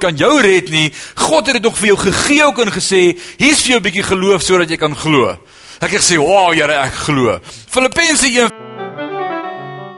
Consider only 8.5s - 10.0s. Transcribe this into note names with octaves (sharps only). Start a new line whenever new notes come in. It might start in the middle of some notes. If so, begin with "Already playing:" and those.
Already playing: A3
B2
F#3 G4
D3
D4
D3 G4
F#4
F#3
E4
G3 F#4
C#3
G3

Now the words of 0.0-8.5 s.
kan jou red nie. God het dit nog vir jou gegee ook en gesê, hier's vir jou 'n bietjie geloof sodat jy kan glo. Ek het gesê, "Wow, Here, ek glo." Filippense 1